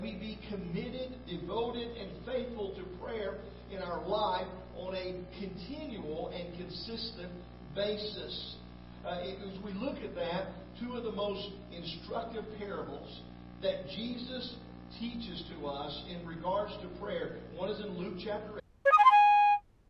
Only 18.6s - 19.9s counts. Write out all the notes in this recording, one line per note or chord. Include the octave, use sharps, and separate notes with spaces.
C#5
D#6
G#5
C6
G#5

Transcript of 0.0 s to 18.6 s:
we be committed, devoted, and faithful to prayer in our life on a continual and consistent basis. Uh, as we look at that, two of the most instructive parables that Jesus teaches to us in regards to prayer. One is in Luke chapter